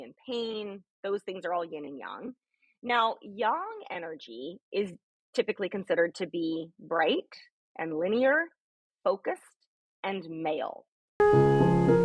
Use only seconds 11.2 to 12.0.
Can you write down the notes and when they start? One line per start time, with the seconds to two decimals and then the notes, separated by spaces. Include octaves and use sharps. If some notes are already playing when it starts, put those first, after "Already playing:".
Already playing: G#4
11.33 C#2
11.60 F3
11.87 F3 A#4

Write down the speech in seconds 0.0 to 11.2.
and pain. Those things are all yin and yang. Now, yang energy is typically considered to be bright and linear, focused, and male.